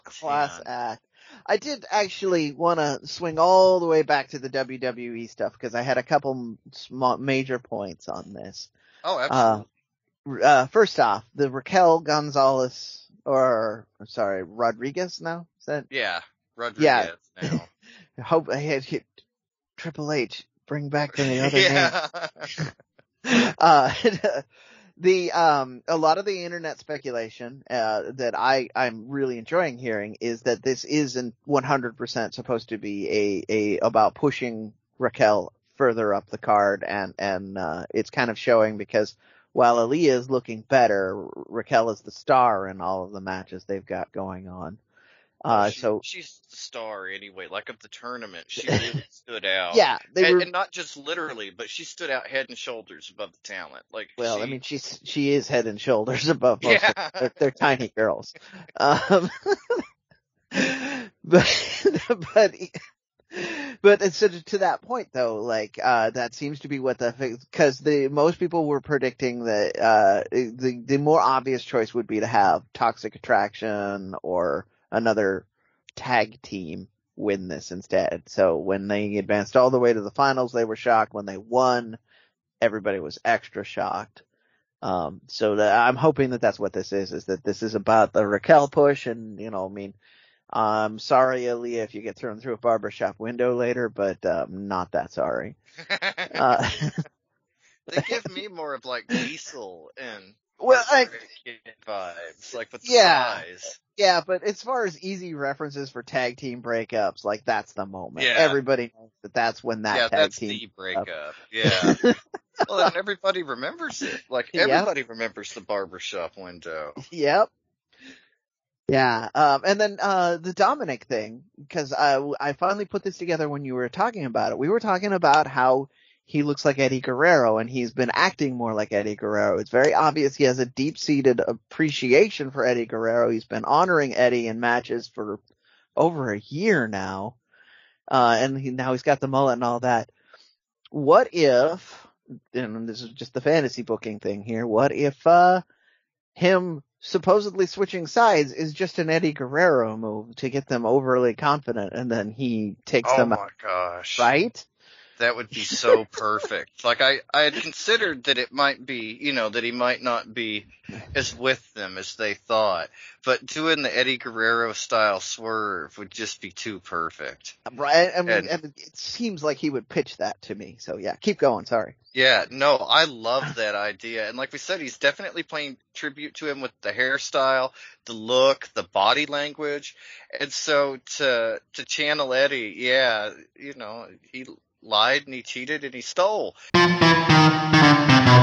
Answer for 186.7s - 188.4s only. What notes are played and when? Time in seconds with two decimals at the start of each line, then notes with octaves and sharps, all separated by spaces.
186.75 F3
187.02 E3
187.30 D#3
187.73 D#3
187.82 D3
188.09 C3
188.26 B2